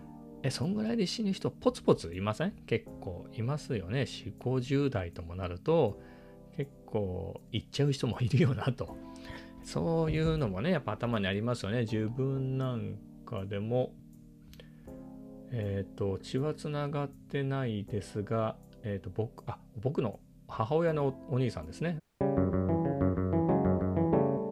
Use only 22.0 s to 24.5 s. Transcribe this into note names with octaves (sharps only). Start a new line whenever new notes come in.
C#3 G3
F#2
F#2
E3
C#3
F#2
F#2
E3
C#3 F#3 G#3
F#2
F#2
E3
C#3 G3 A3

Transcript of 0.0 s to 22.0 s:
えそんぐらいで死ぬ人ポツポツいません？結構いますよね。4 50代ともなると 結構行っちゃう人もいるよなと。そういうのもねやっぱ頭にありますよね。自分なんかでもえ、ー、と、血はつながってないですが、え、ー、と、僕、あ、僕の母親のお兄さんですね。